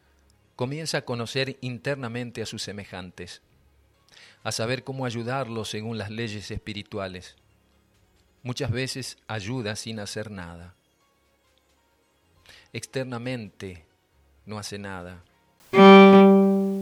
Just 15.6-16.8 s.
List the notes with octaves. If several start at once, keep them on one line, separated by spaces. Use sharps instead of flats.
G3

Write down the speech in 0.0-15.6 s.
comienza a conocer internamente a sus semejantes, a saber cómo ayudarlos según las leyes espirituales. Muchas veces ayuda sin hacer nada. Externamente no hace nada,